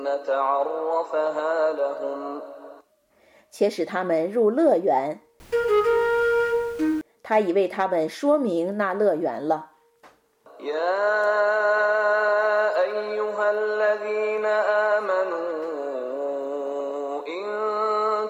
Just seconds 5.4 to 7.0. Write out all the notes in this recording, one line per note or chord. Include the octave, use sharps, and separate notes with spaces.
A#4
G#4
A#4
D#4